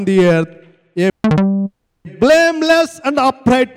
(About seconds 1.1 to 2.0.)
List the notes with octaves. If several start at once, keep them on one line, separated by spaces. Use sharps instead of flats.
A3
D#3
G3